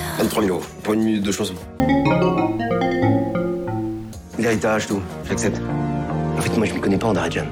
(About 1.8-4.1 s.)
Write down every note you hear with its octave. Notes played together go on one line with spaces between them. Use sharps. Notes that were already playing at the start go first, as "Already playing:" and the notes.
Already playing: D#2 C#3 F3 C4 A4
C#4
C#3 D#4
F3
F#4
A2 D#4
A#3
F3
C4
C4
A2 C#4
F3
A2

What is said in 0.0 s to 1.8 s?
23 000 euros pour une minute de chanson.